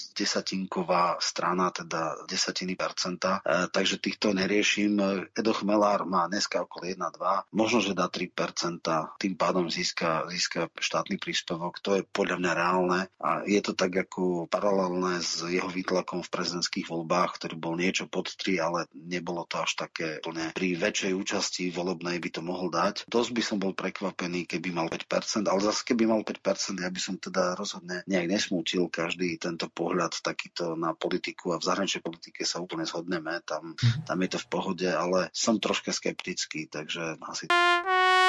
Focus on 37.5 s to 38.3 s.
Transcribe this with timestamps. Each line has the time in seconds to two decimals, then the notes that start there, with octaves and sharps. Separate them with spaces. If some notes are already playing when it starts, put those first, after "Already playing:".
Already playing: F4
37.86 F#4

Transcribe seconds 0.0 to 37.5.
desatinková strana, teda desatiny percenta, e, takže týchto neriešim. Edo Chmelár má dneska okolo 1-2, možno, že dá 3%, tým pádom získa, získa štátny príspevok, to je podľa mňa reálne a je to tak, ako paralelné s jeho výtlakom v prezidentských voľbách, ktorý bol niečo pod 3, ale nebolo to až také plne. Pri väčšej účasti volebnej by to mohol dať. Dosť by som bol prekvapený, keby mal 5%, ale zase keby mal 5%, ja by som teda rozhodne nejak nesmútil každý tento pohľad takýto na politiku a v zahraničnej politike sa úplne zhodneme, tam, tam je to v pohode, ale som troška skeptický, takže asi